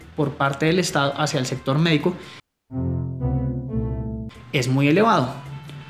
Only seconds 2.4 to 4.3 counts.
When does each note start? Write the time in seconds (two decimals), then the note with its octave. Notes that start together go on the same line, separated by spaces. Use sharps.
2.71 F2 C3
3.21 C#2 C3 B3
3.70 C2 A#2 A3